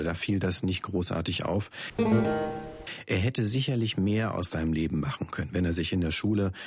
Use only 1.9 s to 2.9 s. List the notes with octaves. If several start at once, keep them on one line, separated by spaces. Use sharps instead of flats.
A#3
A3
A#2
G3
D#3